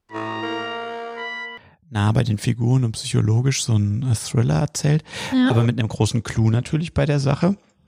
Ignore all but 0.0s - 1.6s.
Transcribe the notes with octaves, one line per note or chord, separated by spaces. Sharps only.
A2 A#5
A#3
B5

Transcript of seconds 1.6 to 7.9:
nah bei den Figuren und psychologisch so ein äh, Thriller erzählt, ja. aber mit einem großen Clou natürlich bei der Sache,